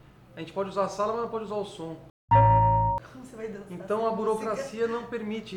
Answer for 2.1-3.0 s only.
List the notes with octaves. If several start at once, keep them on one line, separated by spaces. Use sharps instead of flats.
A1 C#5 A#5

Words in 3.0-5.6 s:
Como você vai dançar então a burocracia música? não permite.